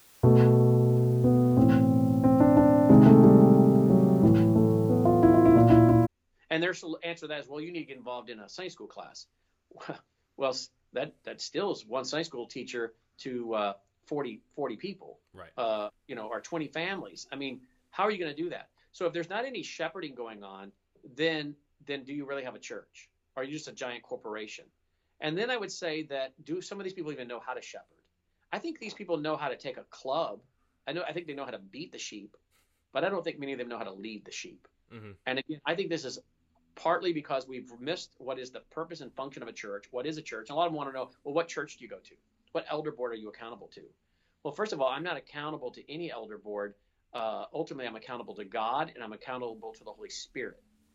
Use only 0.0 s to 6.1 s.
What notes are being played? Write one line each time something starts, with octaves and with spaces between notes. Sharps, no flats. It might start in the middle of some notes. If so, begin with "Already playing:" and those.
B2 A3
B3
A2 C4
E3
C4
D4
D4
C3 D#3 G#3
A3
G3
F#3
A2 E3
A3
B3
F4
E4
F4
E4
A#2 F4
E4
E4